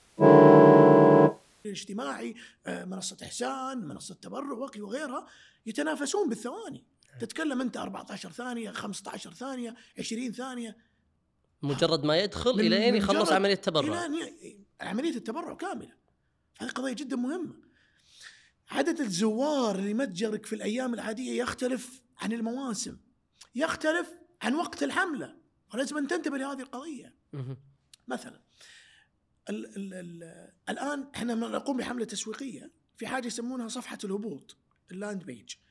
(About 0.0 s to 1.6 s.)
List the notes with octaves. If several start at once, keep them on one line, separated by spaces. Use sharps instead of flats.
D3 D#3 F#3 G#3 E4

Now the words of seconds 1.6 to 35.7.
الاجتماعي آه، منصة إحسان منصة تبرع وقي وغيرها يتنافسون بالثواني. تتكلم أنت 14 ثانية 15 ثانية 20 ثانية. مجرد ما يدخل إلى أن يخلص عملية التبرع إلى أن عملية التبرع كاملة. هذه قضية جدا مهمة. عدد الزوار لمتجرك في الأيام العادية يختلف عن المواسم يختلف عن وقت الحملة ولازم أن تنتبه لهذه القضية. مثلا ال ال ال الآن إحنا نقوم بحملة تسويقية في حاجة يسمونها صفحة الهبوط اللاند بيج